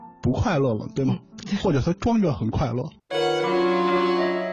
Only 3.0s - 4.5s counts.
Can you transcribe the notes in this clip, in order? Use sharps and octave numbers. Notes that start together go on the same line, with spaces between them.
D#3 F4 A#4 B4 C#5 F#5
F#3 C#4 D4 F4 B5 D6
C#5 D#5 E5